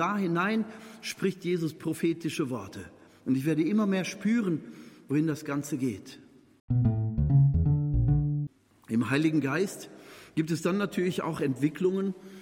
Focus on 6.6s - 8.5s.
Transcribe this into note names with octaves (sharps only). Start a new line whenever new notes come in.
B2
A2
D2
C#3
E2
D3
A#1
D3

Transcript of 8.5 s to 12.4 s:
Im Heiligen Geist gibt es dann natürlich auch Entwicklungen,